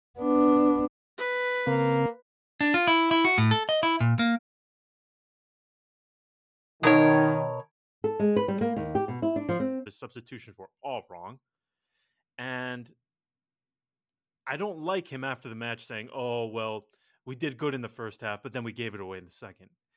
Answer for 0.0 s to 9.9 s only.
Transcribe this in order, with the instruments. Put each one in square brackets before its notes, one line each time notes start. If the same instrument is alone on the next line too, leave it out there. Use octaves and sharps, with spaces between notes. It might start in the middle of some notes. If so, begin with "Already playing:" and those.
[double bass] B3 D4
[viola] B4
[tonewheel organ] C#3 C4 [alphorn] A#3
[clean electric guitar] D4
F4
E4
E4
F#4
A2
A4
D#5
E4
A#2
A#3
[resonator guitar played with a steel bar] B2 A#4 C#5 [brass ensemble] D#3
[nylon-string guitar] A4
G#3
B4
G3
A#3
D#2
G4
B2
E4
D4
F3
C4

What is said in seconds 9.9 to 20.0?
his substitutions were all wrong. And I don't like him after the match saying, oh, well, we did good in the first half, but then we gave it away in the second.